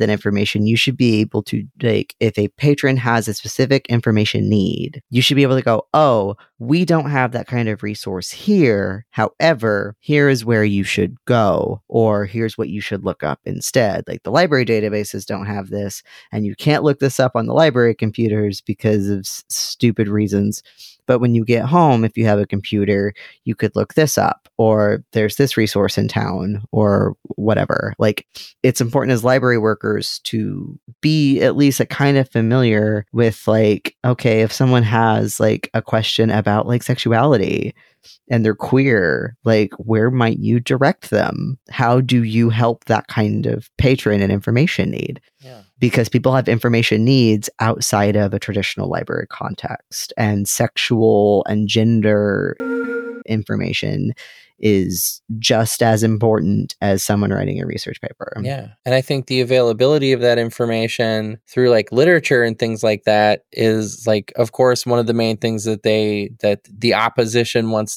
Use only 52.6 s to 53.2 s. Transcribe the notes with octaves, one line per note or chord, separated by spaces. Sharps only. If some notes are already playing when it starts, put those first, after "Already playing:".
Already playing: C4 A#4
A#3